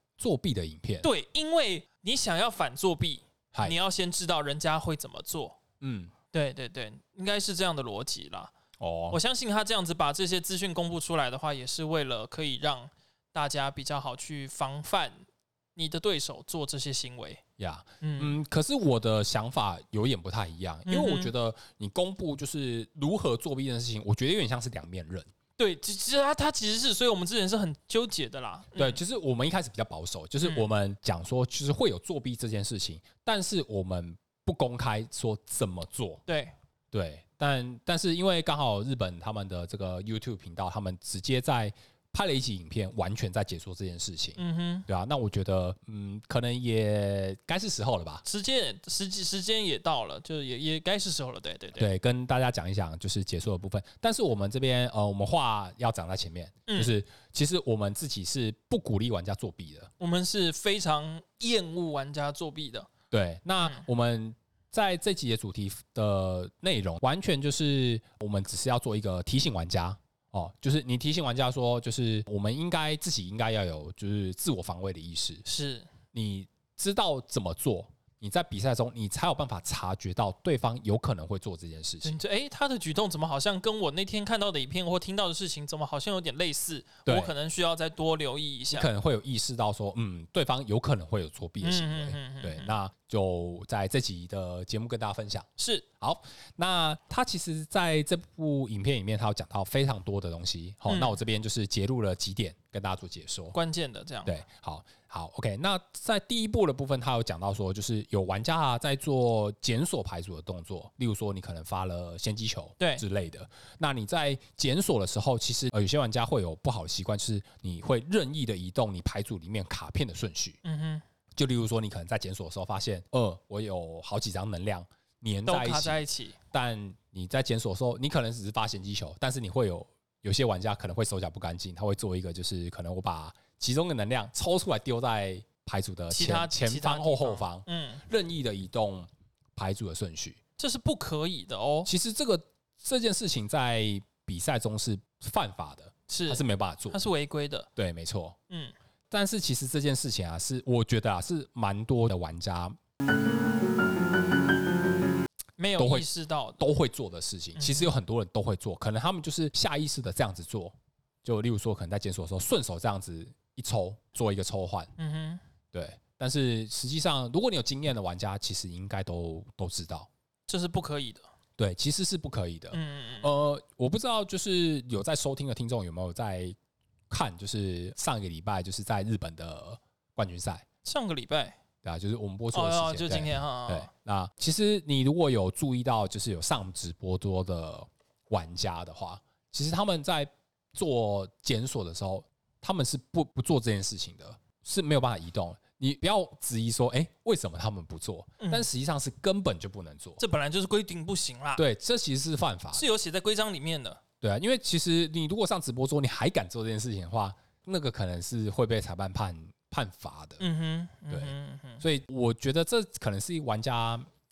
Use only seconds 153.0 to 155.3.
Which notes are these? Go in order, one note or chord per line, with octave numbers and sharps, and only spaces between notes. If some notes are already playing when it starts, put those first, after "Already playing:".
Already playing: C#3
A2 F#6
A#3
A2
F#3
F#2 F6
F3
F#2 F#6
C#3 F#6
F#2 G6
F3
F#2
C#3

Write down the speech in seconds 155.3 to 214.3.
没有意识到都会做的事情。其实有很多人都会做，可能他们就是下意识的这样子做。就例如说，可能在检索的时候，顺手这样子一抽，做一个抽换。嗯哼，对。但是实际上，如果你有经验的玩家，其实应该都都知道，这是不可以的。对，其实是不可以的。嗯嗯嗯。呃，我不知道，就是有在收听的听众有没有在看，就是上一个礼拜就是在日本的冠军赛。上个礼拜，对啊，就是我们播出的时间，哦、就今天哈。对，那其实你如果有注意到，就是有上直播多的玩家的话，其实他们在做检索的时候，他们是不不做这件事情的，是没有办法移动。你不要质疑说，哎，为什么他们不做？但实际上是根本就不能做，这本来就是规定不行啦。对，这其实是犯法，是有写在规章里面的。对啊，因为其实你如果上直播桌，你还敢做这件事情的话，那个可能是会被裁判判判罚的。嗯哼，对，所以我觉得这可能是玩家